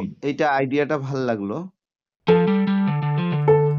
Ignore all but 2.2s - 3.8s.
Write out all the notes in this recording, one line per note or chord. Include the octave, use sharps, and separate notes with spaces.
F3 A4
G3
G3
D3
D3
F3
D3
A4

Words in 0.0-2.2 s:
এইটা আইডিয়াটা ভালো লাগল।